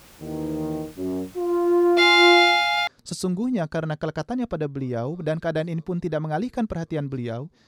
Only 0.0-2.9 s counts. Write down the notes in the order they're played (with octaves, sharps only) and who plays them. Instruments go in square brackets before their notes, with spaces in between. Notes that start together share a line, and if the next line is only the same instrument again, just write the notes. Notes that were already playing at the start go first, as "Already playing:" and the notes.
[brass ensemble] D#2 D#3 E3
F#2
F4
[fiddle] F5 G#5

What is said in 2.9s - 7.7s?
Sesungguhnya karena kelekatannya pada beliau dan keadaan ini pun tidak mengalihkan perhatian beliau